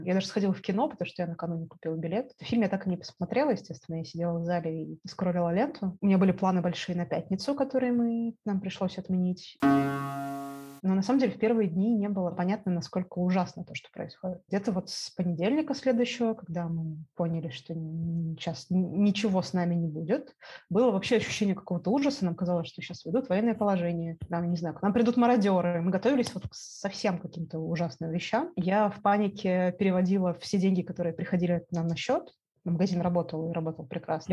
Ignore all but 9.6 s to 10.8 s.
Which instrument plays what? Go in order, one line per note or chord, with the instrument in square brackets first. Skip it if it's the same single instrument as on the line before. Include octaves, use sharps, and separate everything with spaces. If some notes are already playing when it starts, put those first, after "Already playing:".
[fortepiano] C#3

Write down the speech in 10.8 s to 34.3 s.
Но на самом деле в первые дни не было понятно, насколько ужасно то, что происходит. Где-то вот с понедельника следующего, когда мы поняли, что сейчас ничего с нами не будет, было вообще ощущение какого-то ужаса. Нам казалось, что сейчас ведут военное положение. Нам, не знаю, к нам придут мародеры. Мы готовились вот к совсем каким-то ужасным вещам. Я в панике переводила все деньги, которые приходили нам на счет, магазин работал и работал прекрасно.